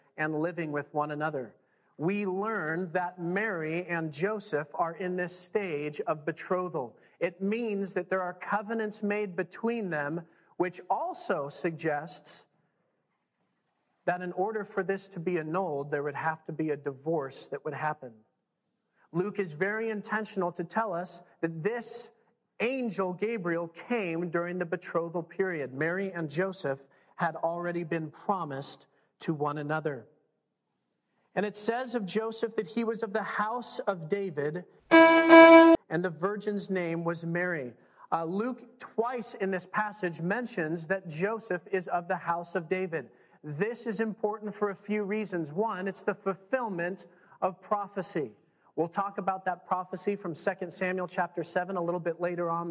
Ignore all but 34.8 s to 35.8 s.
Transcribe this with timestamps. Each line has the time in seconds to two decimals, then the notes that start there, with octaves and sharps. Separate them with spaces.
34.91 E4
35.29 E4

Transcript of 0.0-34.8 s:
and living with one another we learn that Mary and Joseph are in this stage of betrothal. It means that there are covenants made between them, which also suggests that in order for this to be annulled, there would have to be a divorce that would happen. Luke is very intentional to tell us that this angel Gabriel came during the betrothal period. Mary and Joseph had already been promised to one another. And it says of Joseph that he was of the house of David,